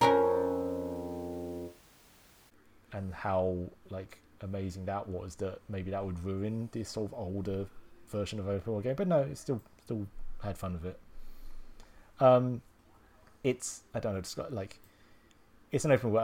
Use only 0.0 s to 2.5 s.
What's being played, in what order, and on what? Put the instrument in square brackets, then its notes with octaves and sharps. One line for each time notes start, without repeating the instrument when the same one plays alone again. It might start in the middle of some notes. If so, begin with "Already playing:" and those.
[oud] F2 C#4 A#4